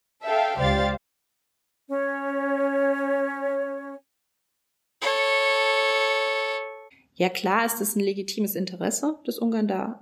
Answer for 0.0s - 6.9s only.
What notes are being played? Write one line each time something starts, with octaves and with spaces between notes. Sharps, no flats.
A4 E5 F5 G5
C#2 G4 C5 D5 F5 A6
C#4 C#5
A4 C#5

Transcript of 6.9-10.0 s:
ja klar ist es ein legitimes Interesse, das Ungarn da